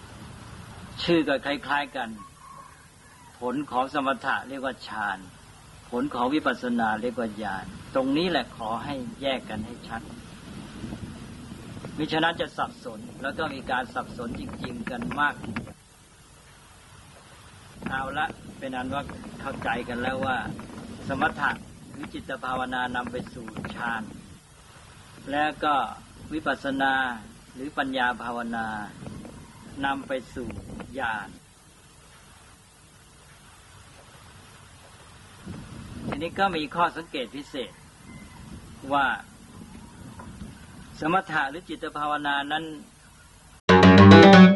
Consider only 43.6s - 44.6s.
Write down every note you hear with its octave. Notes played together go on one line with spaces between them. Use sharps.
F#2
F#2
G2
E3
G3
F#3